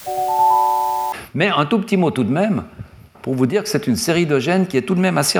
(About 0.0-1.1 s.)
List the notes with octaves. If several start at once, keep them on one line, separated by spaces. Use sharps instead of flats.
F#4 D5 F#5
F#5
A5
A5
F#4 D5 B5